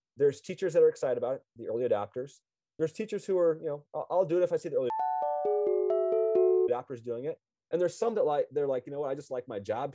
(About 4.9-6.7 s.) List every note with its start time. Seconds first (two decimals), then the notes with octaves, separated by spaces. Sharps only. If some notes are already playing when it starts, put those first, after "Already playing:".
Already playing: A5
4.99 F#5
5.22 D5
5.45 G#4
5.67 F#4
5.90 E5
6.12 A4
6.35 F#4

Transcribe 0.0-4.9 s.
there's teachers that are excited about it, the early adopters. There's teachers who are, you know, I'll, I'll do it if I see the early